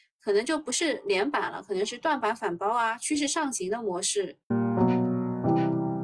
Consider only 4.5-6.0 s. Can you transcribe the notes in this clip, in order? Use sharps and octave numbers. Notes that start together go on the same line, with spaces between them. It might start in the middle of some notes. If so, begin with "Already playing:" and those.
Already playing: A#2 G3
B2 F#3
C3 E3 G3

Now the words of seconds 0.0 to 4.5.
可能就不是连板了，可能是断板反包啊，趋势上行的模式。